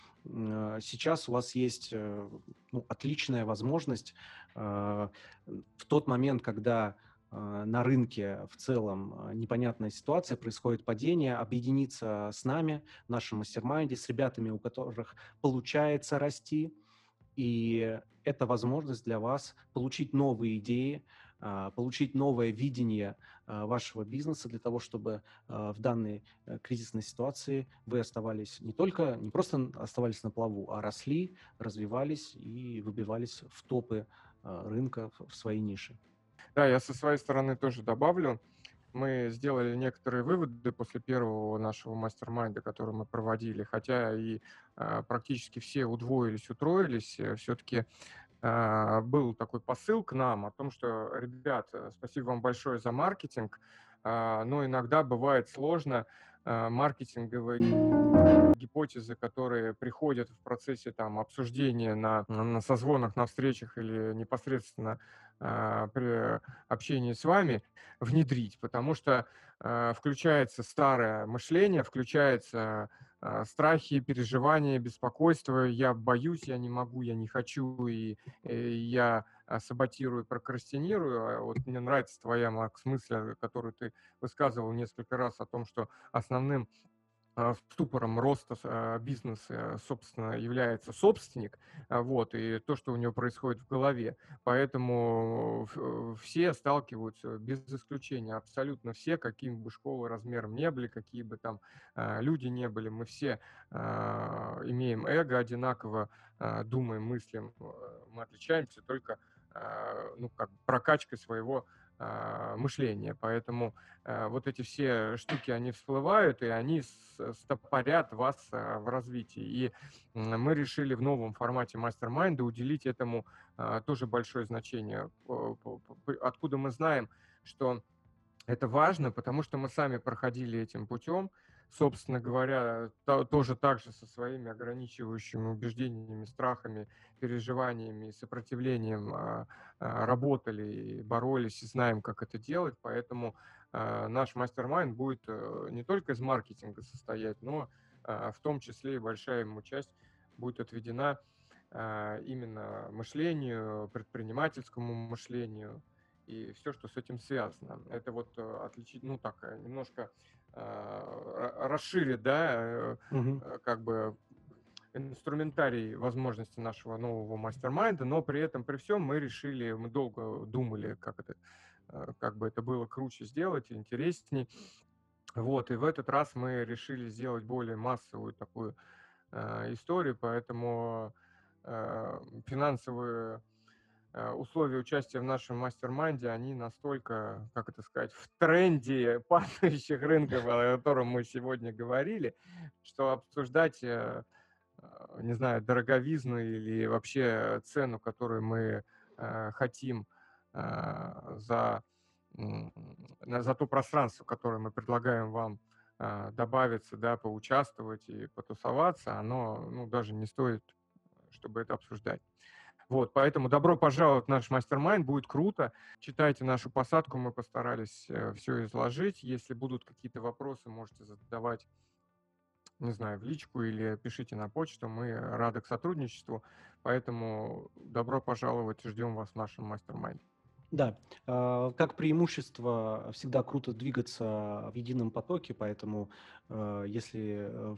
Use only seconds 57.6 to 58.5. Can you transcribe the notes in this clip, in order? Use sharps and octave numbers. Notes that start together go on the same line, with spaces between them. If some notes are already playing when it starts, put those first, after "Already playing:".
Already playing: A#2 F3
D#4
D4
F2 D#3 D#4
D#4
D4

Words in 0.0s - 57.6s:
э, сейчас у вас есть ну, отличная возможность в тот момент, когда на рынке в целом непонятная ситуация, происходит падение, объединиться с нами, в нашем мастер с ребятами, у которых получается расти, и это возможность для вас получить новые идеи, а, получить новое видение а, вашего бизнеса для того, чтобы а, в данной э, кризисной ситуации вы оставались не только, не просто оставались на плаву, а росли, развивались и выбивались в топы рынка в своей нише. Да, я со своей стороны тоже добавлю мы сделали некоторые выводы после первого нашего мастер-майнда, который мы проводили, хотя и э, практически все удвоились, утроились, все-таки э, был такой посыл к нам о том, что, ребят, спасибо вам большое за маркетинг, но иногда бывает сложно э, маркетинговые